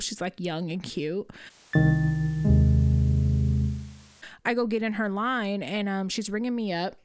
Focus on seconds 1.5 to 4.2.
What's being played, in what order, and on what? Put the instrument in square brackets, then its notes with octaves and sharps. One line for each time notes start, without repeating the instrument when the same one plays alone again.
[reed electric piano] C2 D#3 A6
[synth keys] D#2 C3 G#3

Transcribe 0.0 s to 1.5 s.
She's like young and cute.